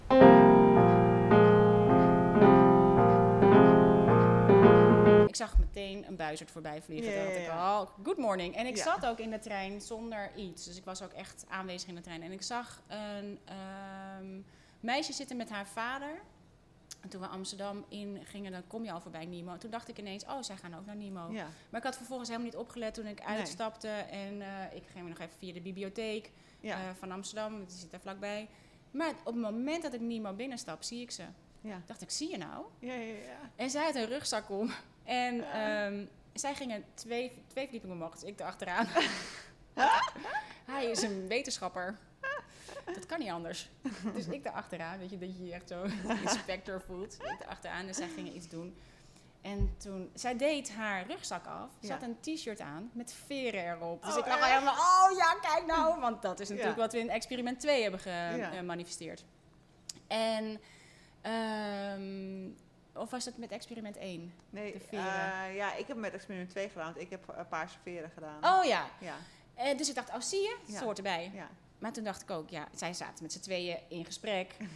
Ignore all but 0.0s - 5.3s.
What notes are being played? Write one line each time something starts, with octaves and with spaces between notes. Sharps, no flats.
C4
C3 F3 G3 A#3
A#2 F3
A#2 F3 G#3
C3 F3
G#3
C3 F3 G3
A#2 F3
G3
C3 F3 G#3
A#2 F3
G3
A#2 F3 G#3
G#3
G#3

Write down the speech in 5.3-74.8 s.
Ik zag meteen een buizerd voorbij vliegen. Dacht ik, oh, good morning. En ik zat ook in de trein zonder iets. Dus ik was ook echt aanwezig in de trein. En ik zag een ehm, meisje zitten met haar vader. En toen we Amsterdam in gingen, dan kom je al voorbij Nemo. Toen dacht ik ineens, oh, zij gaan ook naar Nemo. Ja. Maar ik had vervolgens helemaal niet opgelet toen ik Nee. uitstapte. En eh, ik ging nog even via de bibliotheek Ja. eh, van Amsterdam. Die zit daar vlakbij. Maar op het moment dat ik Nemo binnenstap, zie ik ze. Ja. dacht ik, zie je nou? Ja, ja, ja. En zij had een rugzak om. En Ja. ehm, zij gingen twee, twee verdiepingen omhoog, dus ik erachteraan. Hij is een wetenschapper. Dat kan niet anders. Dus ik erachteraan, weet je, dat je je echt zo inspector voelt. Ik erachteraan en zij gingen iets doen. En toen, zij deed haar rugzak af. Ze Ja. had een t-shirt aan met veren erop. Dus Oh, ik dacht echt? helemaal, oh ja, kijk nou. Want dat is natuurlijk Ja. wat we in experiment 2 hebben Ja. gemanifesteerd. En, ehm, of was het met experiment 1? Nee, De veren. eh, ja, ik heb met experiment 2 gedaan, want ik heb een paar veren gedaan. Oh ja. Ja, Eh, dus ik dacht, oh zie je, het Ja. hoort erbij. ja. Maar toen dacht ik ook, ja, zij zaten met z'n tweeën in gesprek.